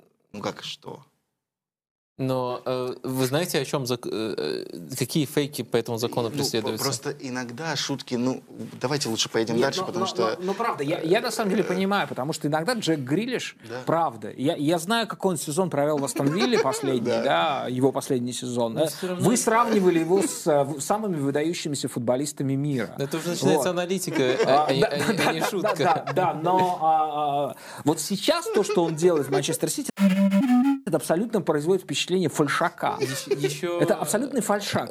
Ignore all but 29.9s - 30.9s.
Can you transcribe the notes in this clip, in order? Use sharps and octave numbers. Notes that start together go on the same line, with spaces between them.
G3
F#3
G3
G3
C#4
B3
C#4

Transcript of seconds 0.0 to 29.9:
ну как что? Но э, вы знаете, о чем зак- э, э, какие фейки по этому закону Ну, преследуются? Просто иногда шутки, ну, давайте лучше поедем Нет, дальше, но- потому но- что... но правда, я, я на самом деле понимаю, потому что иногда Джек Грилиш, Да. правда, я, я знаю, как он сезон провел в Астон Вилле последний, да, его последний сезон. Вы сравнивали его с э, самыми выдающимися футболистами мира. Это уже начинается аналитика, А, не- шутка. Да, да, да, но а, а, вот сейчас то, что он делает в Манчестер Сити,